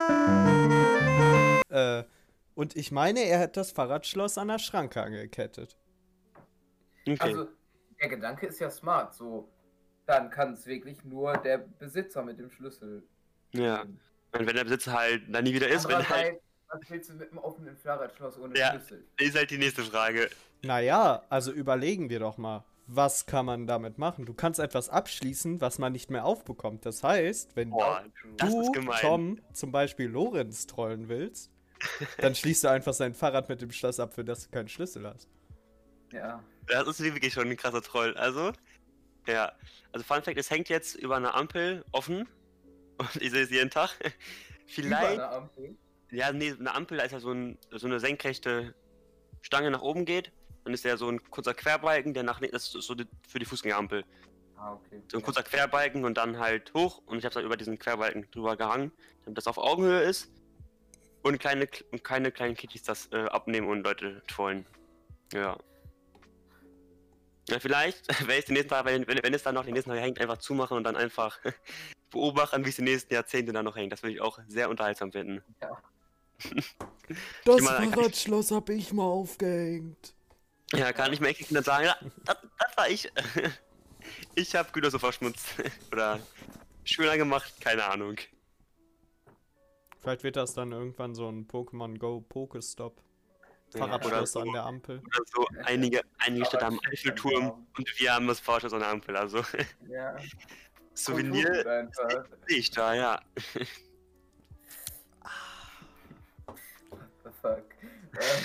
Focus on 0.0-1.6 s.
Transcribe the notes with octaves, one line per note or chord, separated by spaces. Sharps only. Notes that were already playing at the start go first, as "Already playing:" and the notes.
Already playing: E4
D4
G2
D3 A#4
A3
A#4
C4
D5
D2
C5
D3 A#4
A3 C5